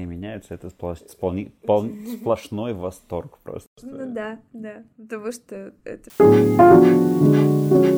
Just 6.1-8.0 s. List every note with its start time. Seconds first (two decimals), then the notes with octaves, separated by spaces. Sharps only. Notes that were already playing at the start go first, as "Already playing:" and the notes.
6.20 A2 F#3 B3 D4 G#4
6.59 F4
6.70 F3 B3 D4 F#4
7.20 D3 G#3 D4
7.71 F3 G#3 C#4 F#4